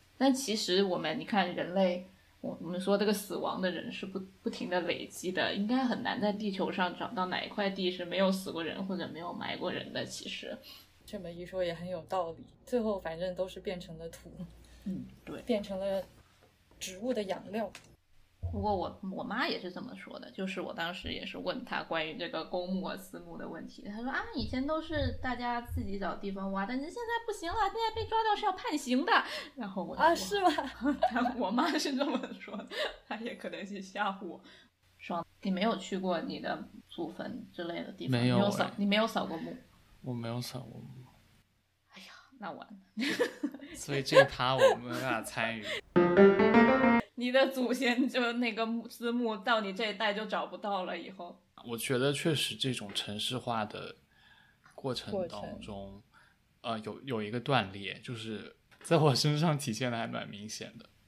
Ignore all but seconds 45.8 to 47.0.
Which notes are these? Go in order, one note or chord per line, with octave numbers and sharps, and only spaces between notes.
F3
G3
A3
A#3
C4
A#3